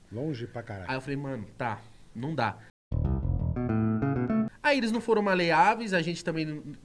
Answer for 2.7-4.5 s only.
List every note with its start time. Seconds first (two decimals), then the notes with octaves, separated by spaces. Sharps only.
2.92 D#1
3.05 C2
3.23 F1
3.39 E1
3.56 B2
3.69 A2
4.02 C#3
4.16 B2
4.30 A3